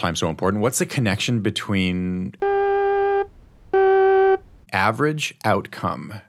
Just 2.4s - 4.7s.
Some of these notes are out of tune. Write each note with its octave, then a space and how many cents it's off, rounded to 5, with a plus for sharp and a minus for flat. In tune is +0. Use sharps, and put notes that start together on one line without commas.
G4 +30
G4 -30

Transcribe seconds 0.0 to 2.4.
time so important? What's the connection between